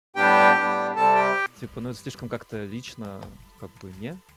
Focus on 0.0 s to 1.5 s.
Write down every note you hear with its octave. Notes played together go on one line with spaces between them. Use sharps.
A2 G3 B3 D4 G4 G5
A2 G3 B3 D4
C3 G3 C4 A4 A5
G4 G5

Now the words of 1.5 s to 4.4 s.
Типа, ну это слишком как-то лично, как бы, не?